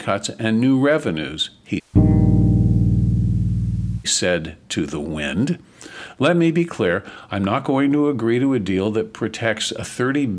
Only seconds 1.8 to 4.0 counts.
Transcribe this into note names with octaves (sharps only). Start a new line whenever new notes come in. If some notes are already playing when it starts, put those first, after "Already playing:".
A#1 G2 D#3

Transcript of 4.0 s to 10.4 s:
said to the wind. Let me be clear I'm not going to agree to a deal that protects a $30